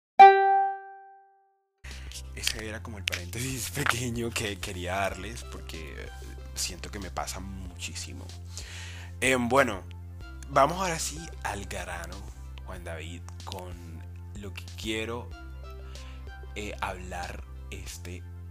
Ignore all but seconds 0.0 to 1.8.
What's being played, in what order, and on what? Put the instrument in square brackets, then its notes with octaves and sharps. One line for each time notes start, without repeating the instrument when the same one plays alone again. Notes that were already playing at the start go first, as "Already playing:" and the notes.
[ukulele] G4 G5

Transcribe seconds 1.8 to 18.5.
Ese era como el paréntesis pequeño que quería darles porque siento que me pasa muchísimo. Em, bueno, vamos ahora sí al grano, Juan David, con lo que quiero eh, hablar este